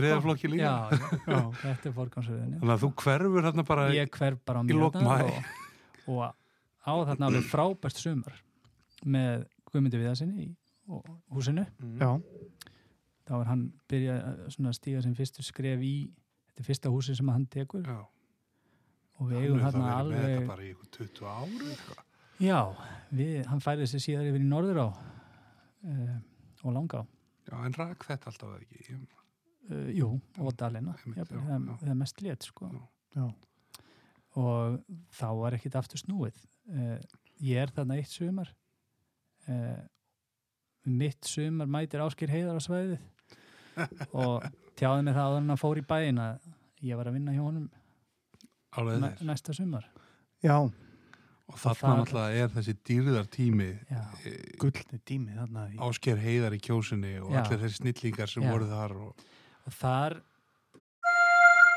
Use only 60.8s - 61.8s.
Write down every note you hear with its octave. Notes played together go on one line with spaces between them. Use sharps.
F5 F6